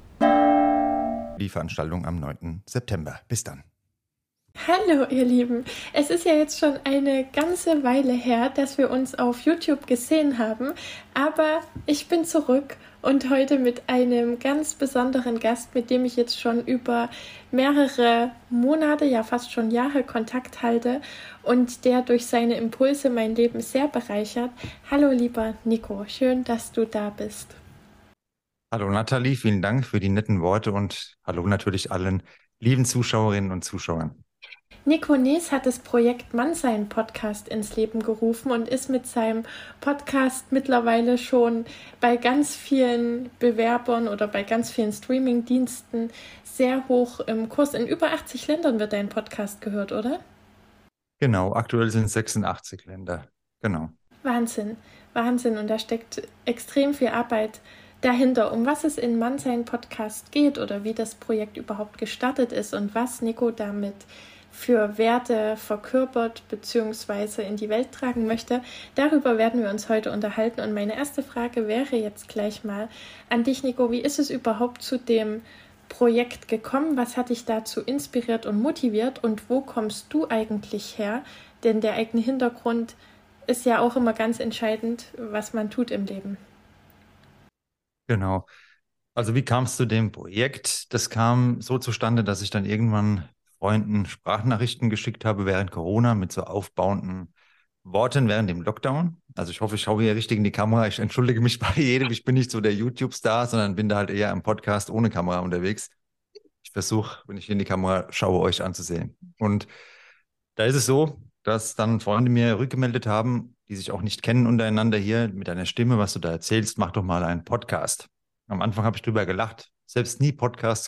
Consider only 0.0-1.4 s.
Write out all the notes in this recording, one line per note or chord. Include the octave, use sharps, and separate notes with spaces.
A#3 D4 D5 E5 F5 G5